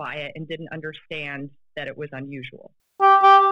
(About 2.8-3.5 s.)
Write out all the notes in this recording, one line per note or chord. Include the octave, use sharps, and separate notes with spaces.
G4
G4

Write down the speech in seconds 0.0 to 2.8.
by it and didn't understand that it was unusual.